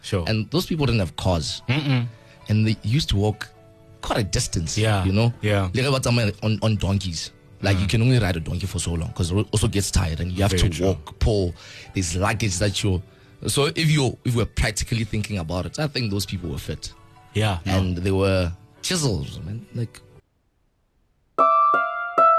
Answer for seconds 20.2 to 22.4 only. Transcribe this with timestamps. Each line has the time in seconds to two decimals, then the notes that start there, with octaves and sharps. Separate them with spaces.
21.38 E5 D6
21.74 F5
22.18 E5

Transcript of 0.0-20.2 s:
Sure. And those people didn't have cars, Mm-mm. and they used to walk quite a distance. Yeah. You know. Yeah. Like about someone on on donkeys. Like you mm. can only ride a donkey for so long because it also gets tired and you have Very to true. walk, pull. There's luggage that you're. So if you if we're practically thinking about it, I think those people were fit Yeah. no. and they were chisels, man, like